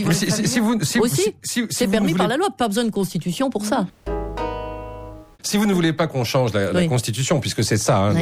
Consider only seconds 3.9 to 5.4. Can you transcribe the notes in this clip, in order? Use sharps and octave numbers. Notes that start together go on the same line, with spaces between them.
G#1 E3 G3 G#4
B3 D#4 A#4